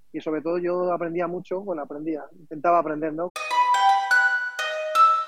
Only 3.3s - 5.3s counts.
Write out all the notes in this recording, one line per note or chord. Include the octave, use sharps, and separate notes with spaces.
D#5
B5
G5
B5
F#6
D#5
E6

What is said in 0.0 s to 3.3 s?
y sobre todo yo aprendía mucho, bueno, aprendía, intentaba aprender, ¿no?